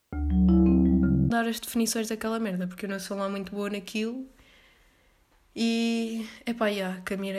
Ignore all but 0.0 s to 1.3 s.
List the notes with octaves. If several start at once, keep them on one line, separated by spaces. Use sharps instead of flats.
D2
F#3
E4
C4
G3
C#3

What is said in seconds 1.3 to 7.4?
dar as definições daquela merda, porque eu não sou lá muito boa naquilo. E, epá, já, yeah, Camila